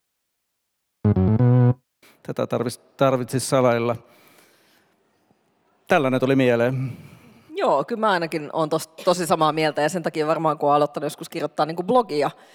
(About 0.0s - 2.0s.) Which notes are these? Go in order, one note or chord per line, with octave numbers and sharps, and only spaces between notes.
G#2
F#2
A2
B2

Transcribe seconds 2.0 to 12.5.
tätä tarvitsisi salailla. Tällainen tuli mieleen. Joo, kyllä mä ainakin olen tos, tosi samaa mieltä ja sen takia varmaan kun olen aloittanut joskus kirjoittaa niin kuin blogia,